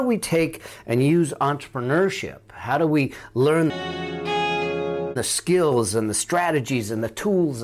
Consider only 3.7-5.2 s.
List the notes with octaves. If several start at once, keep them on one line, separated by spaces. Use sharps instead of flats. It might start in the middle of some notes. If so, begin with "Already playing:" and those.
Already playing: E2 C#3 F3 G#3 C#4 F#4
G#4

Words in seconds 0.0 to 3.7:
we take and use entrepreneurship? How do we learn